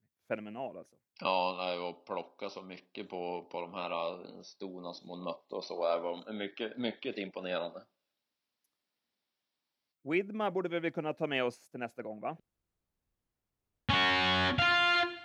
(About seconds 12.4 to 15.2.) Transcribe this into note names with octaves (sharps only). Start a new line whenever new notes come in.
C#4 F#4
F4 F5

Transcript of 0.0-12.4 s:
fenomenal alltså. Ja, och plocka så mycket på, på de här stona som hon mötte och så, det var mycket, mycket imponerande. Widma borde vi väl kunna ta med oss till nästa gång, va?